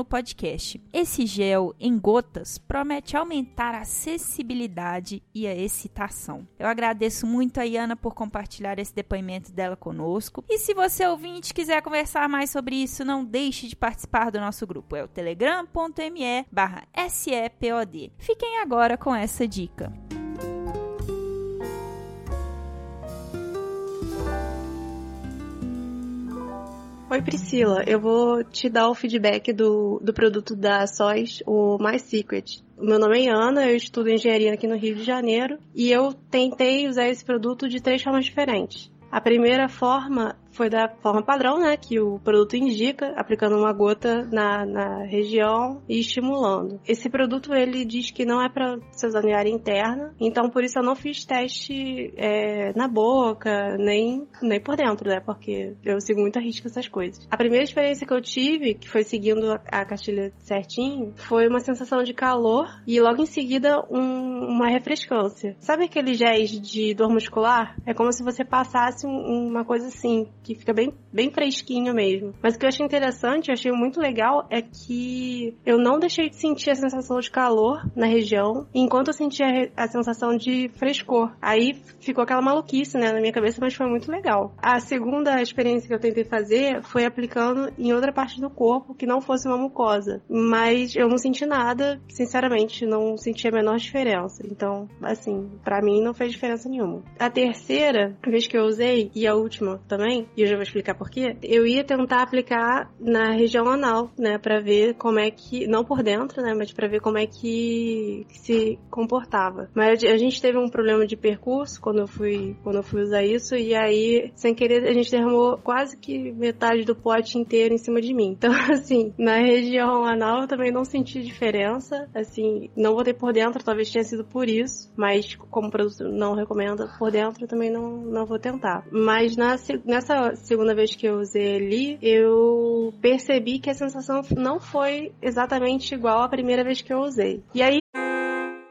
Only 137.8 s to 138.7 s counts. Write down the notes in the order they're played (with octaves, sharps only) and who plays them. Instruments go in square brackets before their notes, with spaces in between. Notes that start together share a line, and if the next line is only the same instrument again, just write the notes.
[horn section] C4 F4 G#4 B4 C5